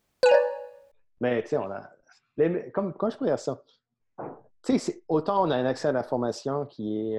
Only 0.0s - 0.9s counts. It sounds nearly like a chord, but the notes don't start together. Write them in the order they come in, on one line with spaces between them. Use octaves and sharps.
B4 G#5 A#5 C#5 D5